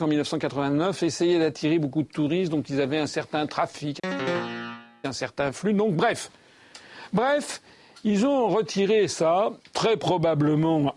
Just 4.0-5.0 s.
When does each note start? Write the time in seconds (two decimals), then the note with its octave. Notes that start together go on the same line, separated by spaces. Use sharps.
4.03 F#3
4.11 C#4
4.19 C3
4.27 F3
4.35 A#2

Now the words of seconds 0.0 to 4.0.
en 1989, essayait d'attirer beaucoup de touristes, donc ils avaient un certain trafic,